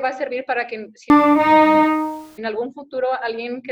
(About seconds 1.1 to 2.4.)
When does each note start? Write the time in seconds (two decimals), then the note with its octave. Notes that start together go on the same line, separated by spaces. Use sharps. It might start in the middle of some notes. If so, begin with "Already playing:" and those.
Already playing: D4
1.39 D#4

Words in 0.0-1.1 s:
va a servir para que si